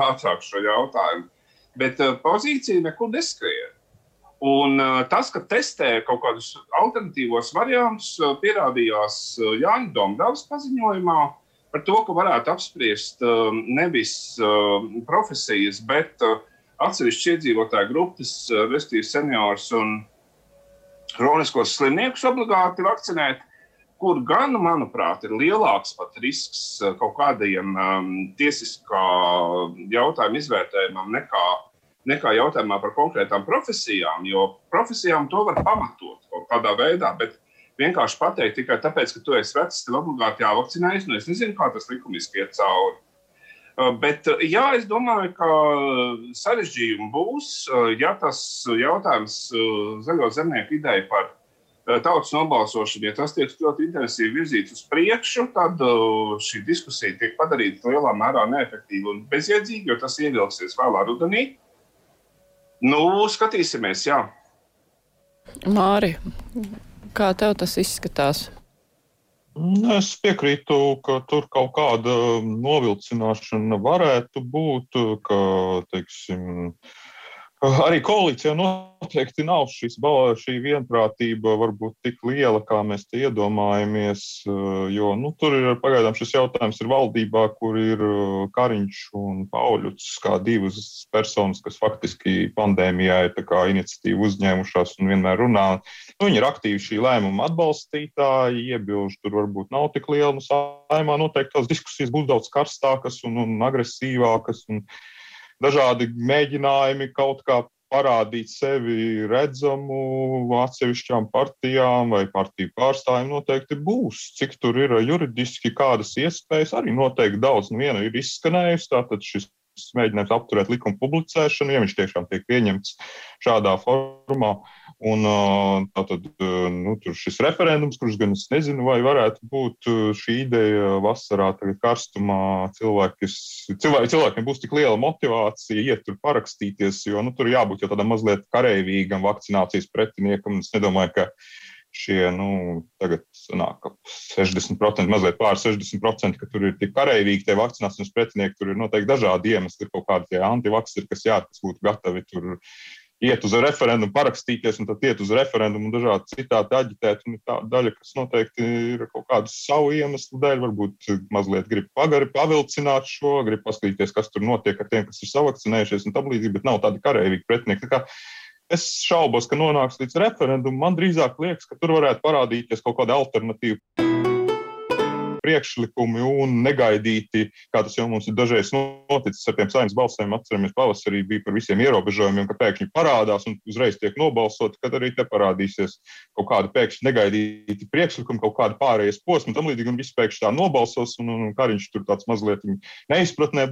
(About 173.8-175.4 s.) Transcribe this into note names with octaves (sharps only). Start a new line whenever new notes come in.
B2 G#3 B3 E4
F#4
A4
B4
D3 G#3 B3 A4